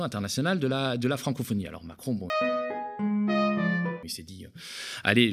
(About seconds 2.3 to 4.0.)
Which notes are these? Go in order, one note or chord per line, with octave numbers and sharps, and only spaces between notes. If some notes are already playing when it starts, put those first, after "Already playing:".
Already playing: D#5
B3
G#4
G#3
F4 D#5
F3 D5
B4